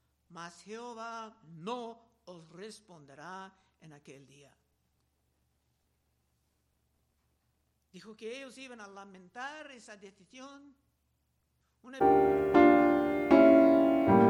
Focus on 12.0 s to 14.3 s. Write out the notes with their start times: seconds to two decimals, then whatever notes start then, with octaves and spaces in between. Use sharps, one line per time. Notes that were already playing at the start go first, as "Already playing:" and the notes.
Already playing: D2 D3 C#4 D4 F4 G4 A#4
12.54 D4 F4
13.31 C#4 E4
14.07 A2 G3 A#3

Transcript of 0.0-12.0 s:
mas Jehová no os responderá en aquel día. Dijo que ellos iban a lamentar esa decisión una